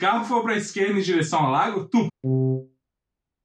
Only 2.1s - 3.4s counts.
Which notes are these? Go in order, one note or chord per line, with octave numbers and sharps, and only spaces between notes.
C3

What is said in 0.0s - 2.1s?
carro for pra esquerda em direção ao lago, tu